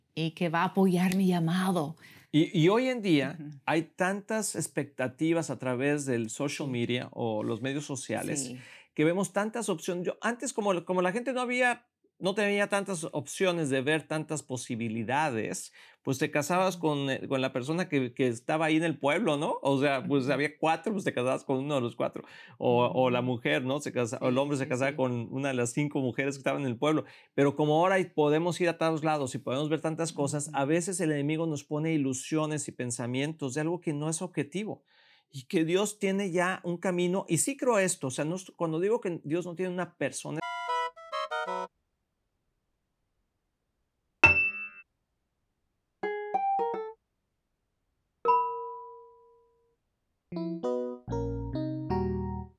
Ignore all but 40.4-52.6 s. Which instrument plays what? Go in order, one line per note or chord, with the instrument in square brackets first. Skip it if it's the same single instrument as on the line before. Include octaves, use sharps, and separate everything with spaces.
[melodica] F5 B5
B4 E5 B5
E5
C#5 D#5 C6 E6
A#4 D#5 F#5
F#3 B4 E5
[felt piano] E7
[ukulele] G#4
G5
A#4
A4
[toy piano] A#4 B5
[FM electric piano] F3 E4
B3 F#4 B4 D#5
A#1 A#2 C#4 A#4
C3 D#4
D#2 A#2 G3 F#4 G4 A#5